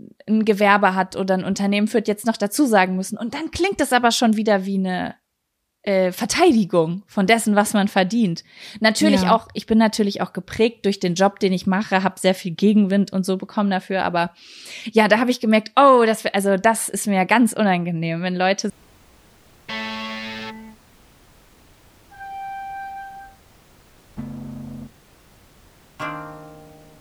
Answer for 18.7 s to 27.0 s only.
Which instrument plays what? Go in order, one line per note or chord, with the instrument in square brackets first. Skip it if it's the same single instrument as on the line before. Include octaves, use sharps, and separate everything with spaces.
[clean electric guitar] A3 [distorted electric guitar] A4 C#5
[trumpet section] G5
[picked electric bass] F#1 C#3 A3 B3
[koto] D#3 A#3 C4 D4